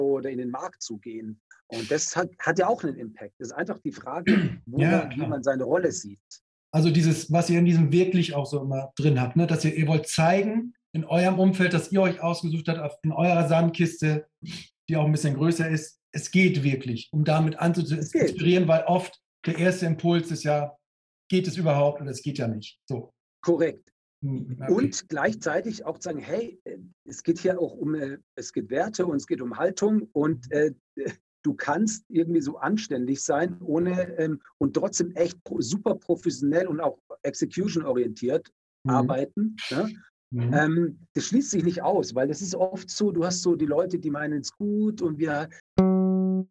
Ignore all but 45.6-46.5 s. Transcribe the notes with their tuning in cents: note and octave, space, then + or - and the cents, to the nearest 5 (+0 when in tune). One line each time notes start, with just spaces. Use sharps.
F#3 +25